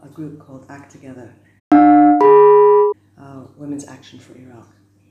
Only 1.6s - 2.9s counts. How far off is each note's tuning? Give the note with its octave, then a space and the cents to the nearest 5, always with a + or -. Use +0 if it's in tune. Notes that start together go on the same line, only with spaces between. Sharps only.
D4 +35 F5 +35
G#4 +0 B5 -10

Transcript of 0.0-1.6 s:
a group called Act Together,